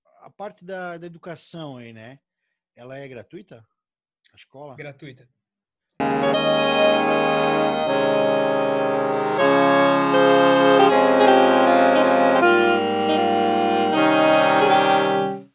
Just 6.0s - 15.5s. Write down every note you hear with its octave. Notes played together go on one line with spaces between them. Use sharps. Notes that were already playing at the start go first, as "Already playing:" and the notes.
Already playing: D#2 C#3 G#3
C#5
D#2 D#3 G#3 C#4 D#5
D#5
C3 D#3 G#3 C#4
C#3 F3 G#3 C#5
C5
G4
F2 C3 F3 G#3 C#4 G#4
G#4
G4
F4
D#4
F4
G4
G#2 G3 A#3 F4
D#4
F4
C3 D#3 G3 C#4 D#4
G#4
G4